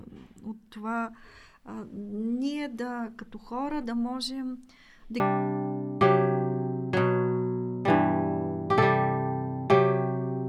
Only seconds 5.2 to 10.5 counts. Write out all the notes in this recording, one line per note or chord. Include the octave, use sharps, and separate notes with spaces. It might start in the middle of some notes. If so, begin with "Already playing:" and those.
Already playing: C3 G3 D4
C3 F#3 G4
B2 F#3
G2 E3 G3
G4
C3 G3 A4
C3 F#3 G4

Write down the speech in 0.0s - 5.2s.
от това а, ние да, като хора, да можем да